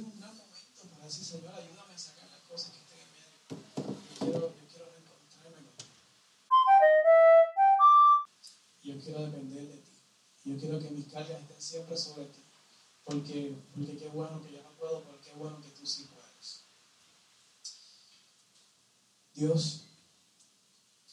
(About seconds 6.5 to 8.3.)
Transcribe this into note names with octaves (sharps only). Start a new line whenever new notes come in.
C6
G5
D#5
E5
G5
D6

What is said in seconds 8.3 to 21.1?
Yo quiero depender de ti. Yo quiero que mis cargas estén siempre sobre ti. Porque, porque qué bueno que yo no puedo, porque qué bueno que tú sí puedes. Dios,